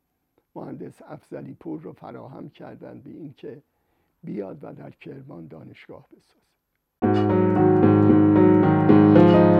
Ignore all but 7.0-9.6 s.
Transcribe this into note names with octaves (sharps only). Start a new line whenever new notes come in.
G#2 F#4
F#3
D#3 F#4
G#2
G#2
F#3
D#3
G#2
F3
D#4